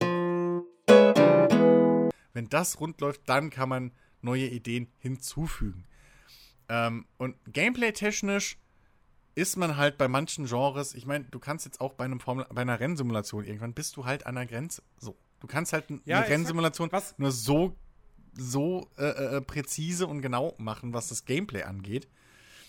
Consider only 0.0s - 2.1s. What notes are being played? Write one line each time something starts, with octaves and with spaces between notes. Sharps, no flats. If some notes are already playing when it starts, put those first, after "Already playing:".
F3
G#3 G#4 B4 C#5 E5
C#3 E3 F3 G3 D4
E3 G#3 B3